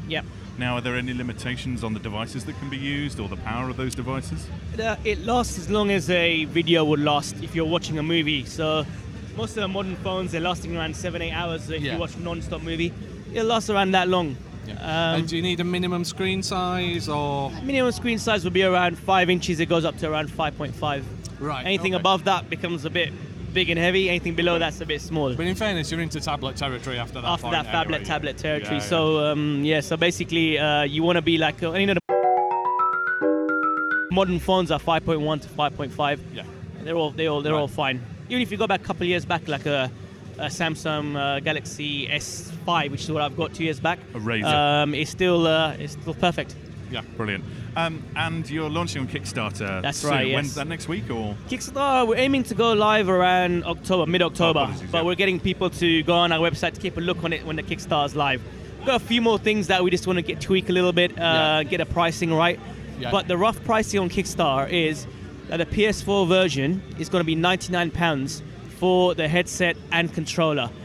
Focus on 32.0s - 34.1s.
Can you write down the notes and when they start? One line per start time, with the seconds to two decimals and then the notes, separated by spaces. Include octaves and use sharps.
32.09 F#4 B4 D5 G5
32.23 F#5
32.37 G#5
32.51 A#5
32.65 B5
32.79 E6
32.93 F6
33.07 F#6
33.21 D#4 G4 B4 D5
33.49 F6
33.63 E6
33.77 F6
33.91 F#6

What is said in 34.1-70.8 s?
modern phones are 5.1 to 5.5. yeah. They're all they all they're Right. all fine. Even if you go back a couple of years back, like a, a Samsung uh, Galaxy S5, which is what I've got two years back, um, it's still uh, it's still perfect. Yeah. Brilliant. Um, and you're launching on Kickstarter. That's soon. right, yes. When's that next week or? Kickstarter, we're aiming to go live around October, mid-October, Oh, but yeah. we're getting people to go on our website to keep a look on it when the Kickstarter's live. We've got a few more things that we just want to get tweak a little bit, uh, Yeah. get a pricing right. Yeah. But the rough pricing on Kickstarter is that the PS4 version is going to be 99 pounds for the headset and controller.